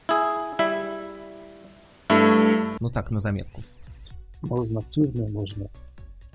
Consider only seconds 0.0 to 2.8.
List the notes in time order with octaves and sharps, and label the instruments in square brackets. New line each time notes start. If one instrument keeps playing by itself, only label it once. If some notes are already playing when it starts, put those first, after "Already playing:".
[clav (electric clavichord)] E4 G#4
G3 E4 E5
[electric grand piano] G2 A3 [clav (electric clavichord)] E4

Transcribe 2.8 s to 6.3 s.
Ну так, на заметку. Можно активные, можно